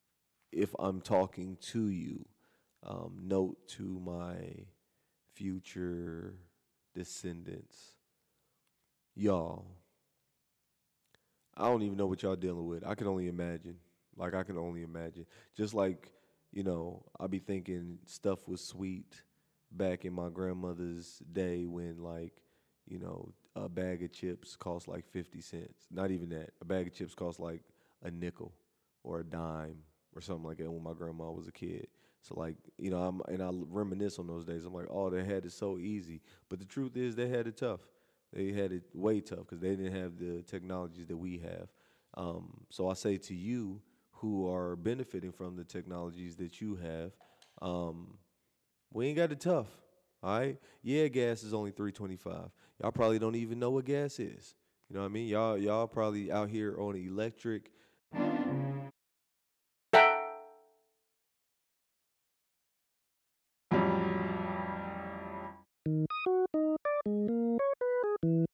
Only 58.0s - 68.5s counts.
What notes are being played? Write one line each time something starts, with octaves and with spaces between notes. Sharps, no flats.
D#3 G3 B3 C4 D4 F4
C#3
A4 E5 F#5 G5 A#5
A1 F2 F#3 G3
D#3
D#6
F#4
D#4
D5
G#3
A#3
C#5
B4
G#4
E3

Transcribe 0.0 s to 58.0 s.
if I'm talking to you, um, note to my future descendants, y'all, I don't even know what y'all dealing with. I can only imagine. Like I can only imagine. Just like you know, I be thinking stuff was sweet back in my grandmother's day when like you know a bag of chips cost like fifty cents. Not even that. A bag of chips cost like a nickel or a dime or something like that when my grandma was a kid. So like you know, I'm and I reminisce on those days. I'm like, oh, they had it so easy, but the truth is they had it tough. They had it way tough because they didn't have the technologies that we have. Um, so I say to you who are benefiting from the technologies that you have, um, we ain't got it tough. All right. Yeah, gas is only three twenty five. Y'all probably don't even know what gas is. You know what I mean? Y'all y'all probably out here on electric